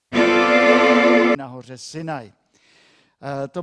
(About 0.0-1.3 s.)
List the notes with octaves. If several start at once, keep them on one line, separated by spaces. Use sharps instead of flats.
B3 C4 F4 A4 D5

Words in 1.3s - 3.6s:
na hoře Sinaj. E, to